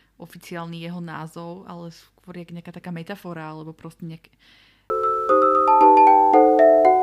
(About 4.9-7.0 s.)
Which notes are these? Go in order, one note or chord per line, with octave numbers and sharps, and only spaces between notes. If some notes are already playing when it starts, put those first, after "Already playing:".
Already playing: F#4 A4 C5 E6
E6
D#4 G4 C5 D#6
E6
D#6
A5
D#4 G4 B4 A5
A5
G5
D#4 A4 C5 F#5
E5
F#4 F#5